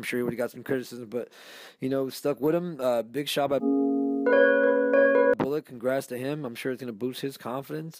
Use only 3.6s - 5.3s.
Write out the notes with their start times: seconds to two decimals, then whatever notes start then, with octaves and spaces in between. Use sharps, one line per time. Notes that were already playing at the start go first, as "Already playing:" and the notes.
Already playing: A#3 C#4 G#4
4.26 B4
4.33 C#5
4.64 B4
4.93 C#5
5.15 B4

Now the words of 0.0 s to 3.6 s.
sure he would have got some criticism. But you know, stuck with him. Uh, big shot by